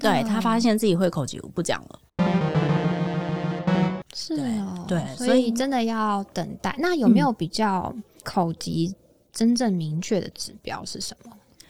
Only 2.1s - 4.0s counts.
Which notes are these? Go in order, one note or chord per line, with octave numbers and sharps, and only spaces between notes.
F3 G3
D#3
D3 E3
D#3 F3
E3 F#3